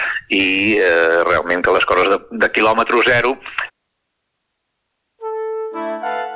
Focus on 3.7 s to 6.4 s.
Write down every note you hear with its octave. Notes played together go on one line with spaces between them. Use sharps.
A4
A3 D4 E4
A4 B4 F5 F#5 A5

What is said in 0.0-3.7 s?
i eh, realment que les coses de, de quilòmetre zero